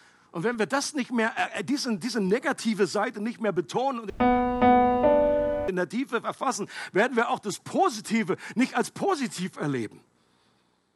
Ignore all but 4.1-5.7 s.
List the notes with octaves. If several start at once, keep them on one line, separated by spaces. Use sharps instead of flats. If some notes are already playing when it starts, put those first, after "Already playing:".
B3
B3
D4